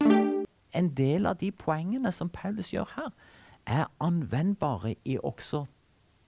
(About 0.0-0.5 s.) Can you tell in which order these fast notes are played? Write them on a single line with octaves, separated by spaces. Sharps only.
D4 A3 G4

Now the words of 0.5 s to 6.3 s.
en del av de poengene som Paulus gjør her, er anvendbare i også